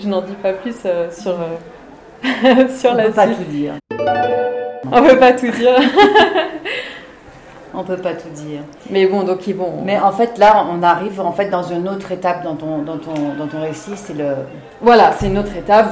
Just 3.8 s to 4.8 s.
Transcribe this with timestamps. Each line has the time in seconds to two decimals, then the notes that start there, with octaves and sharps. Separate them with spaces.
3.91 A4
3.99 D5
4.07 F#5
4.15 A5
4.23 B4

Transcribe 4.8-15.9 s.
On peut pas tout dire. On peut pas tout dire. Mais bon, donc ils vont. Mais en fait, là, on arrive en fait dans une autre étape dans ton, dans ton, dans ton récit, c'est le. Voilà, c'est une autre étape.